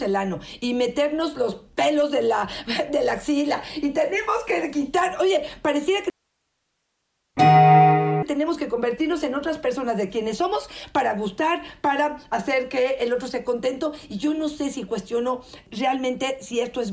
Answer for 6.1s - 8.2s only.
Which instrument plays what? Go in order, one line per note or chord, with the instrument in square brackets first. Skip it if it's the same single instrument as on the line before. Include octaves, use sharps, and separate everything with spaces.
[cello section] D#3 [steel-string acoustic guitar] G#4 F#5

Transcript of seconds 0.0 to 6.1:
el ano y meternos los pelos de la, de la axila y tenemos que quitar, oye, pareciera que